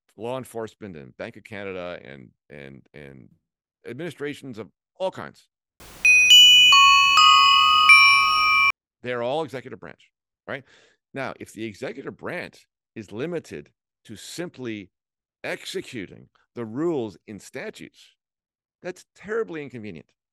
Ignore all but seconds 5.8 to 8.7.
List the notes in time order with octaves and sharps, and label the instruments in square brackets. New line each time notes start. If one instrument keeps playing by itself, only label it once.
[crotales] D#7
F#7
C#6
D#6
D7